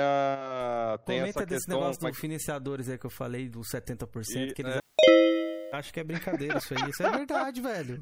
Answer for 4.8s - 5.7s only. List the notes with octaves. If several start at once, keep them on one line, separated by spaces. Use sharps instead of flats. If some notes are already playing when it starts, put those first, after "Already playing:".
E4 C5 D#5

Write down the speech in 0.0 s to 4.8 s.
a. Tem Comenta desse questão... negócio dos financiadores aí que eu falei, dos 70%, e, que eles é...